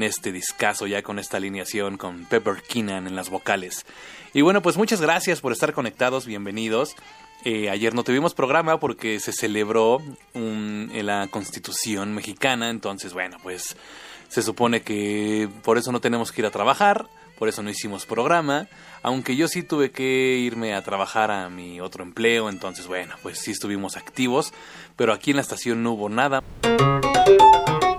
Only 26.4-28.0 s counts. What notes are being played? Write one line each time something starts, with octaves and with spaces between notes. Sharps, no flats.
A#3
C#3
C#4
F#4
G3
A5
F5
D#3
F#4